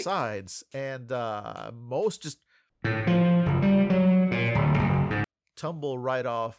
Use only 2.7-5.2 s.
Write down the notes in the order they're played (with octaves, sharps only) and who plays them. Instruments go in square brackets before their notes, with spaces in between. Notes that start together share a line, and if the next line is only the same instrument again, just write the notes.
[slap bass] A2
F3
F#1
G3
F#3
A#2
D1
F#1
G#2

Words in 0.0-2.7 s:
sides, and uh, most just